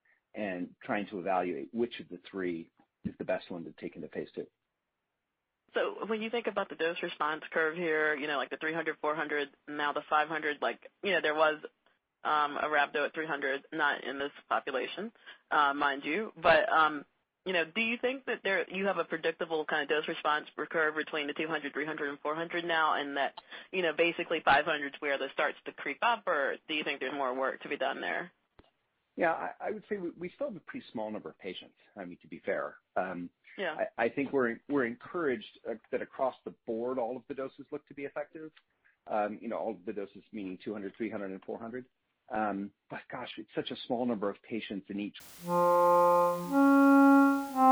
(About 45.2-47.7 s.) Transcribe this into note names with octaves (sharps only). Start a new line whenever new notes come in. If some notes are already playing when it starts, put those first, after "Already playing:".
F3
C#4
C4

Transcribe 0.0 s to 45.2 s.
and trying to evaluate which of the three is the best one to take into phase II. When you think about the dose response curve here, you know, like the 300, 400, now the 500, there was um, a rhabdo at 300, not in this population, uh, mind you. Um, You know, do you think that there you have a predictable kind of dose response curve between the 200, 300, and 400 now, and that you know basically 500 is where this starts to creep up, or do you think there's more work to be done there? Yeah, I would say we still have a pretty small number of patients, I mean to be fair. Yeah. I think we're encouraged that across the board, all of the doses look to be effective. Um, you know, all of the doses meaning 200, 300, and 400. Um, gosh, it's such a small number of patients in each